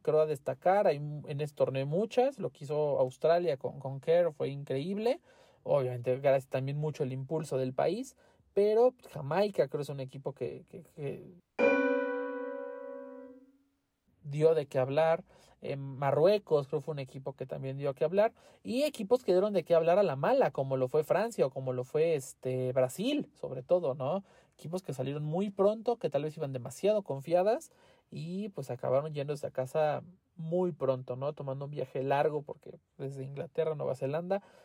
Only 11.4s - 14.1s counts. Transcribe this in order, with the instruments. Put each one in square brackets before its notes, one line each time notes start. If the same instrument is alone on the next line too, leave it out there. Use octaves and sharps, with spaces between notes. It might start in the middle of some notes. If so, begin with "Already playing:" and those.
[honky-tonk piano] C4 C#4 B4 D7